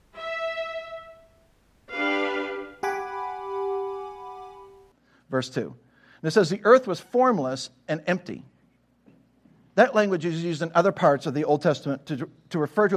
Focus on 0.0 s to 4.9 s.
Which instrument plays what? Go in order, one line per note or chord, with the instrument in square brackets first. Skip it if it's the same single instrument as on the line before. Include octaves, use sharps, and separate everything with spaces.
[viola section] E5
D4 G4 B4 F5
[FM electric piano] G4 F#5 G#5 B5 D6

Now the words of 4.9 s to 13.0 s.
Verse 2. And it says, The earth was formless and empty. That language is used in other parts of the Old Testament to, to refer to